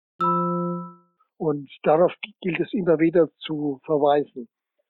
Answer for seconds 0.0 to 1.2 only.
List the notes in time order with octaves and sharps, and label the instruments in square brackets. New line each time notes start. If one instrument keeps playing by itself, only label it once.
[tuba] F3 [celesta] B5 E6